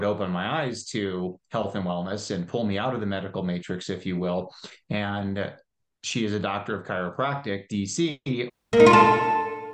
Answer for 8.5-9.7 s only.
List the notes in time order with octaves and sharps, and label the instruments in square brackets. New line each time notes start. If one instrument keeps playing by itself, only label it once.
[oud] A#3
D#4
F4
A4